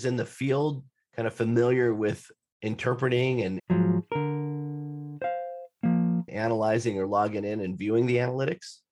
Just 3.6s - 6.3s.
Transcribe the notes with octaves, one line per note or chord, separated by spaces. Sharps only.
G#2 B2 F3 F#3
D3 A#4
C5 F5
F3 A#3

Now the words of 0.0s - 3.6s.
in the field kind of familiar with interpreting and